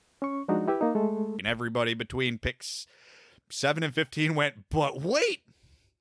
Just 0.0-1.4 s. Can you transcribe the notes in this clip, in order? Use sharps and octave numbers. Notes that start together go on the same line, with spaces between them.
C#4 C#6
F3 G#3 D4 D#4 F#4
E4 G4 B4 E5
A#3 D#4
G#3 A3 A4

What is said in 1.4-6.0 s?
And everybody between picks 7 and 15 went, but wait.